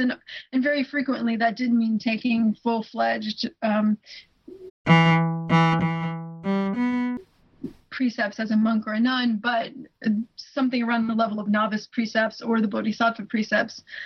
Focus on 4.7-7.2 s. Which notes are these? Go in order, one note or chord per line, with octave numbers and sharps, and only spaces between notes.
E3
E3
E3
G3
B3